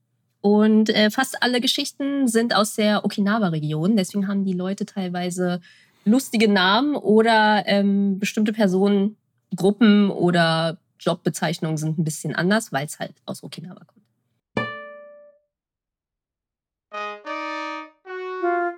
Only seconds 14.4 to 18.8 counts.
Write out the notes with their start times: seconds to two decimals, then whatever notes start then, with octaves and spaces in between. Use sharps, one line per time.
14.57 D5
16.92 G#3 D#5
17.26 D#4 D5
18.06 F#4
18.41 F4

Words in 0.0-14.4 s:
Und äh, fast alle Geschichten sind aus der Okinawa-Region. Deswegen haben die Leute teilweise lustige Namen oder ähm, bestimmte Personen, Gruppen oder Jobbezeichnungen sind ein bisschen anders, weil es halt aus Okinawa kommt.